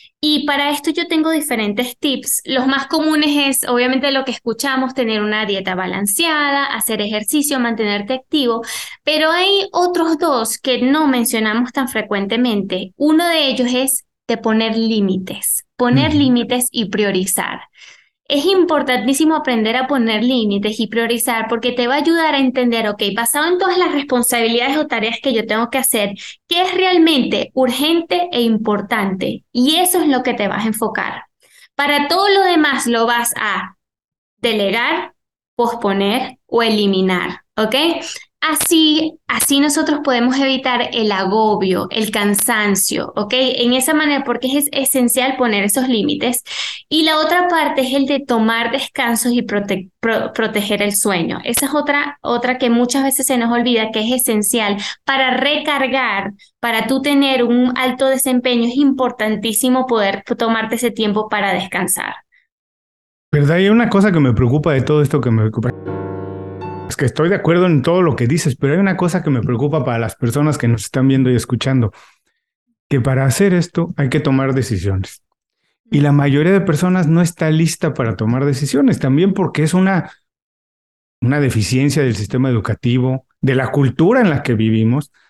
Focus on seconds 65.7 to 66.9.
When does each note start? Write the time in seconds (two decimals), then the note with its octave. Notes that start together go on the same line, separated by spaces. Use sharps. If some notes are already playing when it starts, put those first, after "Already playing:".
Already playing: G2 D#3 F#3
65.86 G2 D#3 F#3
66.61 D#3 F#3 A5